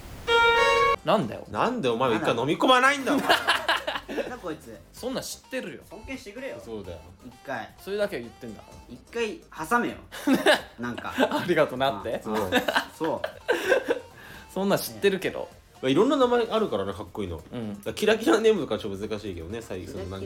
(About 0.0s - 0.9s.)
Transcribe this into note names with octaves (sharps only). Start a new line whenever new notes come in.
A#4
C#5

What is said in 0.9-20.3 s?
なんだよ。なんでお前は一回飲み込まないんだお前。なんだこいつそんなん知ってるよ。尊敬してくれよ。そうだよ。一回。それだけは言ってんだか一回挟めよ。なんか。らありがとうなって。ああそう。そんなん知ってるけど。いろんな名前あるからねかっこいいの。だかうん。らキラキラネームとかちょっと難しいけどね最近そのなんか。